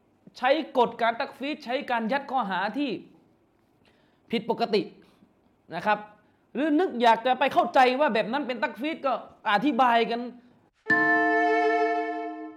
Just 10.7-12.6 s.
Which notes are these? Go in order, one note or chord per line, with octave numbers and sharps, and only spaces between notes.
D#4 A4 F5 C6 A6